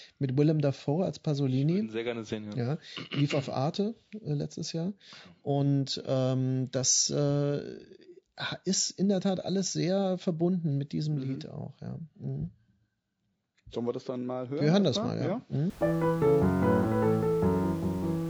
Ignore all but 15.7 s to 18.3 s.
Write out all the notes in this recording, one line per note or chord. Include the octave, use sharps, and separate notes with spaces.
E3 D5
E3 B4
C#3 A4
F#2
A2 B4
A2
B4
E3 A4
E3 A4
F#2
E3
F#2
E3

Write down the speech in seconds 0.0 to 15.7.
mit Willem Dafoe als Pasolini. Sehr gerne sehen. Ja, ja lief auf Arte äh, letztes Jahr und ähm, das äh, ist in der Tat alles sehr verbunden mit diesem mhm. Lied auch, ja. Mhm. Sollen wir das dann mal hören? Wir hören das mal, ja. ja? Mhm.